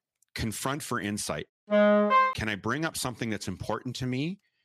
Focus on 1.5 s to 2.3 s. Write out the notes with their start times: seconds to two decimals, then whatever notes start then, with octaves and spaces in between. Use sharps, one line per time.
1.71 G#3
2.10 C5